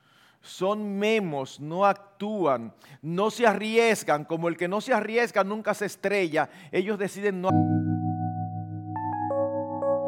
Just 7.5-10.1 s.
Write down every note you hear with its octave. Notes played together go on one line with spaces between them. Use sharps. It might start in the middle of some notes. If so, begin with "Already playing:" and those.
Already playing: G#2 E3 B3 D#4 F#5
A5
G#5
C#5
C#5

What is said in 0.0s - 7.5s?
son memos, no actúan, no se arriesgan, como el que no se arriesga nunca se estrella, ellos deciden no